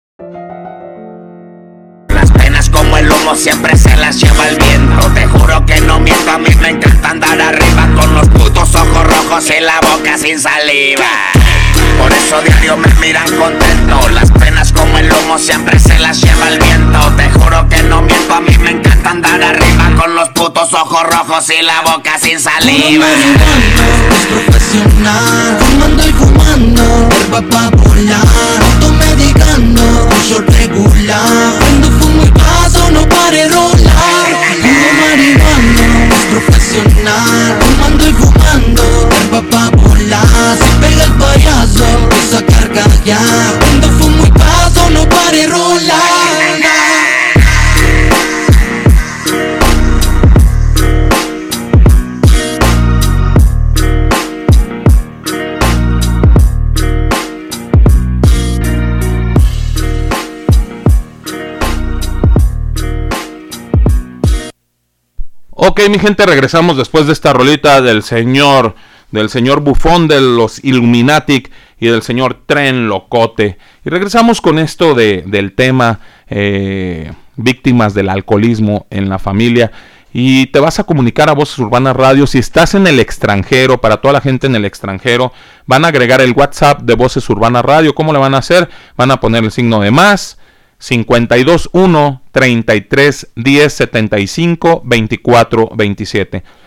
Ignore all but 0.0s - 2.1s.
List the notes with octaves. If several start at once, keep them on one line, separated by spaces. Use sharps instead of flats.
F3 D5 E5
F3 D#5 F5
F3 E5 F#5
F3 E5 F#5
F3 D5 E5
A3